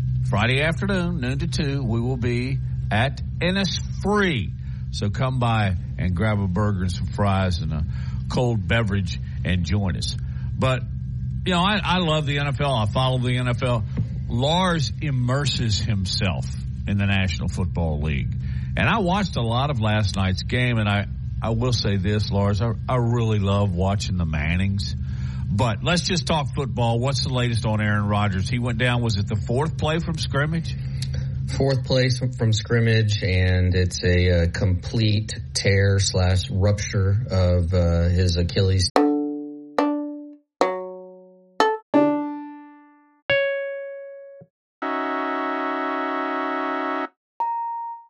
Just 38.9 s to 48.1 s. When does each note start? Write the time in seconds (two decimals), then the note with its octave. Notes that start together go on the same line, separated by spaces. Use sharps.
38.96 D3
39.78 D4
40.61 F#3
41.60 A4
41.94 D4
43.30 C#5
44.82 C#4 D#4 F#4 E5
47.40 A#5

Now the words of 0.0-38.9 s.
Friday afternoon, noon to two, we will be at Innisfree. So come by and grab a burger and some fries and a cold beverage and join us. But, you know, I, I love the NFL. I follow the NFL. Lars immerses himself in the National Football League. And I watched a lot of last night's game, and I, I will say this, Lars, I, I really love watching the Mannings. But let's just talk football. What's the latest on Aaron Rodgers? He went down, was it the fourth play from scrimmage? Fourth place from scrimmage, and it's a, complete tear slash rupture of uh, his Achilles